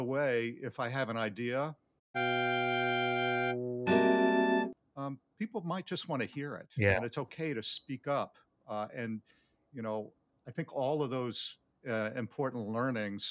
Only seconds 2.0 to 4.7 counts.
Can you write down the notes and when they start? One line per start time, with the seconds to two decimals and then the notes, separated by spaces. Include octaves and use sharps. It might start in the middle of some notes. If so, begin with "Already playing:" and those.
2.16 B2 F5 G5 G6
3.87 G3 G#3 A#3 C4 F#4 E5 A5